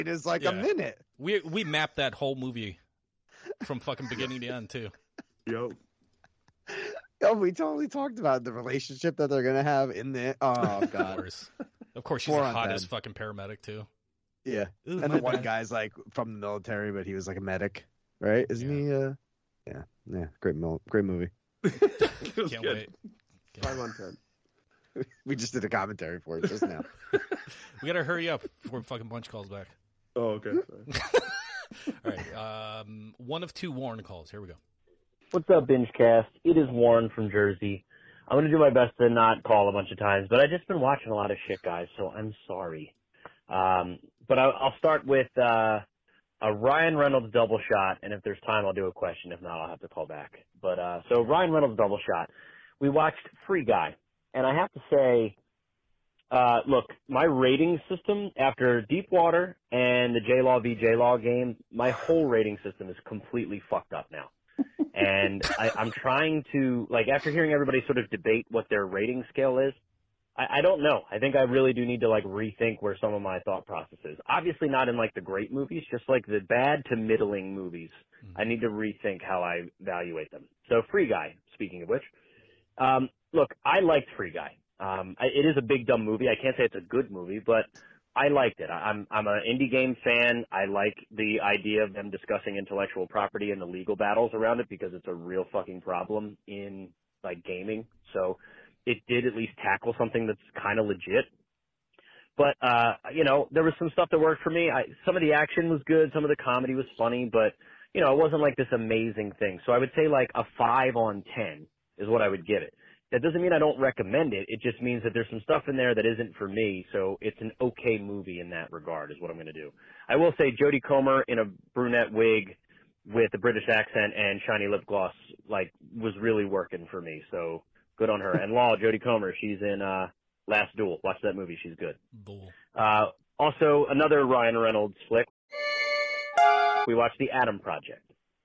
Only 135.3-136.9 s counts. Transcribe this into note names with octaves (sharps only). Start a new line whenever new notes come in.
D5 C7 C#7
G#4 F5 F#5 D6